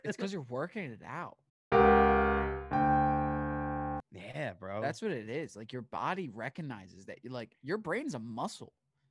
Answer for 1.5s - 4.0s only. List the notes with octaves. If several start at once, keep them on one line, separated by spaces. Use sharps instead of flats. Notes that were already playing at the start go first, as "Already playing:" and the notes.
C#2 G4 A#4 F5 F#5
D2 G5